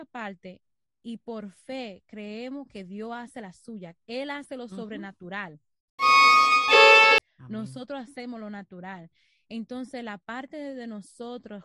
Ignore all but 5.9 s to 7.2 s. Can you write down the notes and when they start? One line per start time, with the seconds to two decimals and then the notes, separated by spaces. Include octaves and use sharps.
6.01 C#6 D#6
6.69 A4 C#5